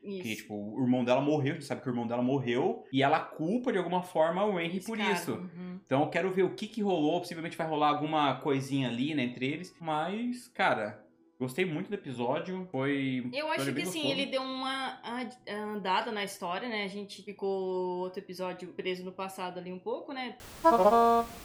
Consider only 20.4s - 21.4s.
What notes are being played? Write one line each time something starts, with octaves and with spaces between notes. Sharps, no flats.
E4
A#3
F#3
G#3
A#3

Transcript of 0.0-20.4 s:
Que, tipo, o irmão dela morreu, a gente sabe que o irmão dela morreu. E ela culpa, de alguma forma, o Henry por isso. uhum. Então eu quero ver o que que rolou. Possivelmente vai rolar alguma coisinha ali, né, entre eles. Mas, cara, gostei muito do episódio. Foi. Eu acho que assim, gostoso. ele deu uma ad- andada na história, né? A gente ficou outro episódio preso no passado ali um pouco, né?